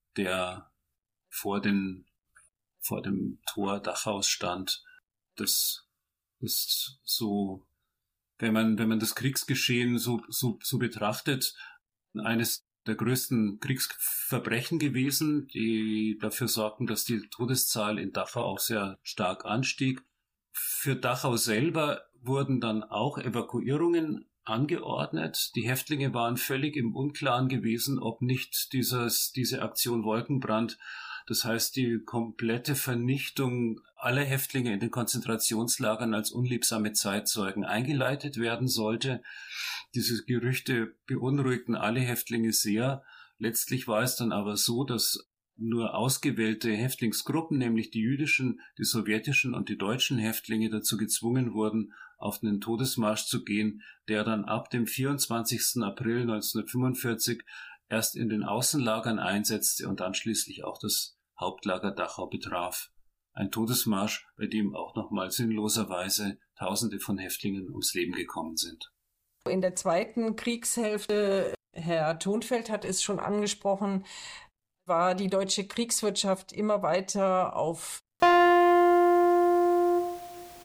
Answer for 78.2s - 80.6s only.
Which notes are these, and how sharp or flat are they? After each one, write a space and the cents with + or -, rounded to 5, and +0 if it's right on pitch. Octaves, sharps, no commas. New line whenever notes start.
F4 +5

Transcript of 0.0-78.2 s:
der vor den, vor dem Tor Dachhaus stand. Das ist so wenn man, wenn man das Kriegsgeschehen so, so, so betrachtet, eines der größten Kriegsverbrechen gewesen, die dafür sorgten, dass die Todeszahl in Dachau auch sehr stark anstieg. Für Dachau selber wurden dann auch Evakuierungen angeordnet. Die Häftlinge waren völlig im Unklaren gewesen, ob nicht dieses, diese Aktion Wolkenbrand, das heißt die komplette Vernichtung aller Häftlinge in den Konzentrationslagern als unliebsame Zeitzeugen eingeleitet werden sollte. Diese Gerüchte beunruhigten alle Häftlinge sehr. Letztlich war es dann aber so, dass nur ausgewählte Häftlingsgruppen, nämlich die jüdischen, die sowjetischen und die deutschen Häftlinge dazu gezwungen wurden, auf den Todesmarsch zu gehen, der dann ab dem 24. April 1945 erst in den Außenlagern einsetzte und dann schließlich auch das Hauptlager Dachau betraf. Ein Todesmarsch, bei dem auch nochmal sinnloserweise Tausende von Häftlingen ums Leben gekommen sind. In der zweiten Kriegshälfte, Herr Thunfeld hat es schon angesprochen, war die deutsche Kriegswirtschaft immer weiter auf